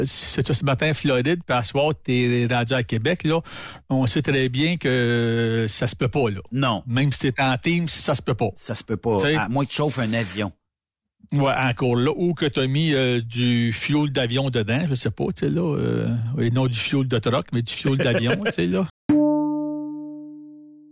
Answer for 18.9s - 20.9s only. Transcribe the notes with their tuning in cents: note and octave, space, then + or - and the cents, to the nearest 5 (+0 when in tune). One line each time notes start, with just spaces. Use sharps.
D4 +30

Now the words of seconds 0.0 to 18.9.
tu ce matin Floride, puis à soir t'es rendu à Québec là, on sait très bien que ça se peut pas là. Non. Même si t'es en team, ça se peut pas. Ça se peut pas. Tu sais. À moins que tu chauffes un avion. Ouais, encore là, ou que tu as mis euh, du fuel d'avion dedans, je sais pas, tu sais, là. Euh, et non du fuel de truck, mais du fuel d'avion, tu sais, là.